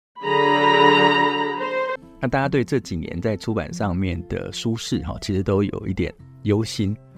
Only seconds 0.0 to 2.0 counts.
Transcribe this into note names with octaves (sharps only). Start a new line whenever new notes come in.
D3 F#3 G#4 A#5 B5
C5